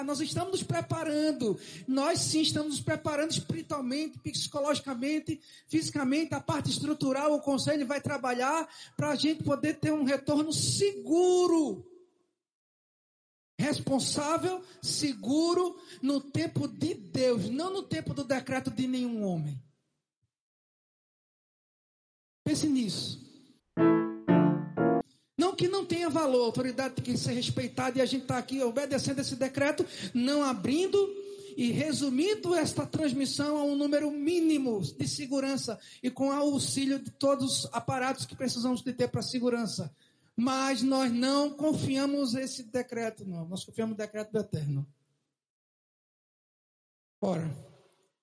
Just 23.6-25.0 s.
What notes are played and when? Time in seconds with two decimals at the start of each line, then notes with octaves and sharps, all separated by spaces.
23.77 E3 A3 E4
24.27 D3 F3 A3 D4
24.77 E3 A#3 C#4 F4